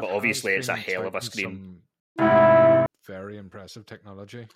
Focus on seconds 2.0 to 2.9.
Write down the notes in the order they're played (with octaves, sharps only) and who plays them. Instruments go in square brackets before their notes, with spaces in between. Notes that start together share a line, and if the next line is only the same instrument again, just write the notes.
[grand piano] F1 G#2 F#5 [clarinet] E4 [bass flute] E5